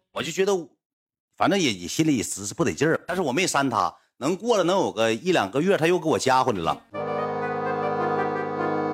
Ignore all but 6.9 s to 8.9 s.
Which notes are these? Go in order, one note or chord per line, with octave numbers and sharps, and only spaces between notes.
G#2 D#3 B3 D5
D5
D#5
B4
C5
D5
F4
G4
G4
F4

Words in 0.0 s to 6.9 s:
我就觉得，反正也也心里也实是不得劲儿，但是我没删他。能过了能有个一两个月，他又给我加回来了。